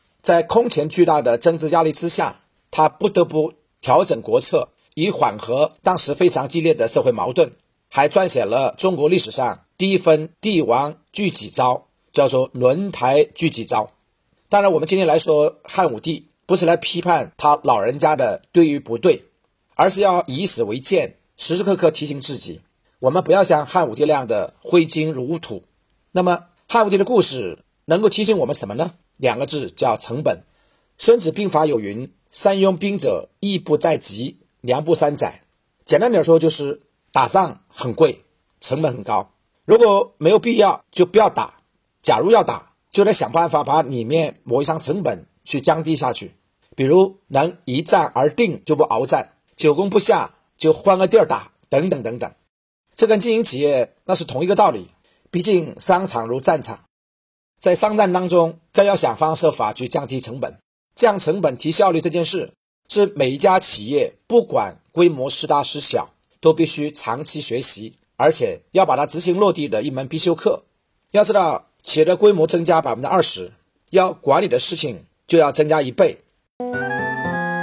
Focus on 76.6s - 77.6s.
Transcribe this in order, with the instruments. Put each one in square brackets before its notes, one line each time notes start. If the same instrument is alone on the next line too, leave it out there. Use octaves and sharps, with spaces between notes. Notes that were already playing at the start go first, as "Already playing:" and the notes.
Already playing: [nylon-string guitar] B3
[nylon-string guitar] C3 [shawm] F#5
[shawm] G5
G#5
[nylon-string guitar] A3 [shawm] A5
[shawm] A5
[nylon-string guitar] F3
[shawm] G#5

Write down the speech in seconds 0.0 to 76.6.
在空前巨大的政治压力之下，他不得不调整国策，以缓和当时非常激烈的社会矛盾，还撰写了中国历史上第一份帝王具体诏，叫做《轮台具体诏》。当然，我们今天来说汉武帝，不是来批判他老人家的对与不对。而是要以史为鉴，时时刻刻提醒自己，我们不要像汉武帝那样的挥金如土。那么，汉武帝的故事能够提醒我们什么呢？两个字叫成本。《孙子兵法》有云：“三用兵者，义不在急，粮不三载。”简单点说，就是打仗很贵，成本很高。如果没有必要，就不要打；假如要打，就得想办法把里面某一项成本去降低下去。比如，能一战而定，就不鏖战。久攻不下就换个地儿打，等等等等，这跟经营企业那是同一个道理。毕竟商场如战场，在商战当中，更要想方设法去降低成本。降成本提效率这件事，是每一家企业不管规模是大是小，都必须长期学习，而且要把它执行落地的一门必修课。要知道，企业的规模增加百分之二十，要管理的事情就要增加一倍。